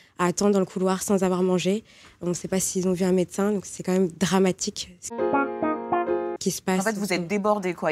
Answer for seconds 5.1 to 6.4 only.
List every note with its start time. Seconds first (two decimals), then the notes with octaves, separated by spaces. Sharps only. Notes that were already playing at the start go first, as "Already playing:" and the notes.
Already playing: A#3
5.18 F4 G#4 C5
5.33 C#4
5.62 A#3 D#4
5.92 F4
6.07 F4 G#4 C5